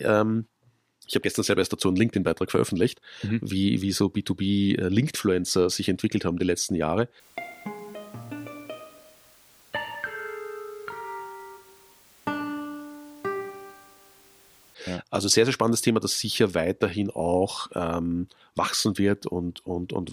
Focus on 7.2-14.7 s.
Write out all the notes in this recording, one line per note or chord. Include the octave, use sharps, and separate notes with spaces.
F5
G#3
D#5
A#2
D4
D5
D#5
D5 A5 A#5
G#4 A4 F6 G6
G4 A#5 F6
D4
G4